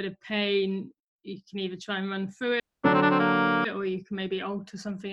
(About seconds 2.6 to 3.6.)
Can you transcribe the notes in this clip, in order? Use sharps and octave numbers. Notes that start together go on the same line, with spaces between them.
D3 F#3 D4
C4
D4
C4
A#3